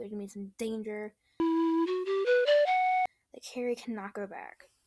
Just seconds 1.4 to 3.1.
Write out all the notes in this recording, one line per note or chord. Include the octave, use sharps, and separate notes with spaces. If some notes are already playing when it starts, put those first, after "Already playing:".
Already playing: E4
F#4
G4
B4
D5
F#5